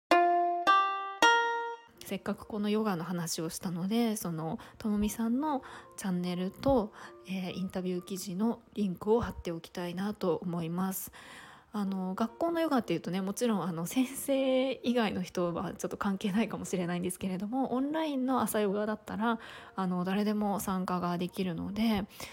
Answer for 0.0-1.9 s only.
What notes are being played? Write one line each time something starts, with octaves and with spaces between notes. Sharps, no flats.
F4
G4
A#4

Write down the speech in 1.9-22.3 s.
せっかくこのヨガの話をしたのでそのともみさんのチャンネルと、えー、インタビュー記事のリンクを貼っておきたいなと思います。あの学校のヨガっていうとねもちろんあの先生以外の人はちょっと関係ないかもしれないんですけれどもオンラインの朝ヨガだったらあの誰でも参加ができるので